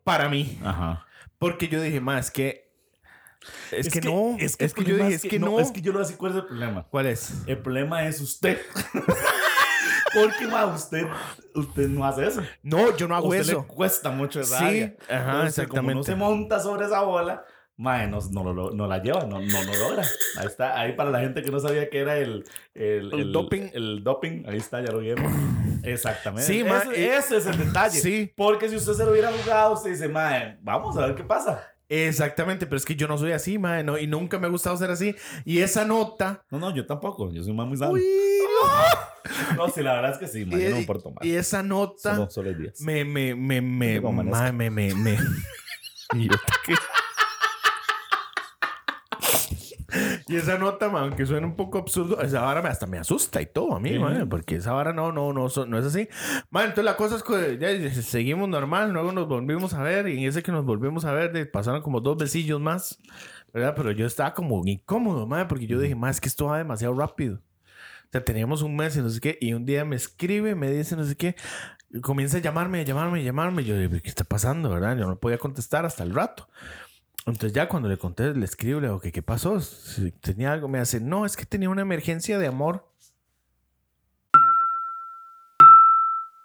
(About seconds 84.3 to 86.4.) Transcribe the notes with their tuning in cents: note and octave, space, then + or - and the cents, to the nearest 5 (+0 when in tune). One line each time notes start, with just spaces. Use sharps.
E6 +35
E6 +15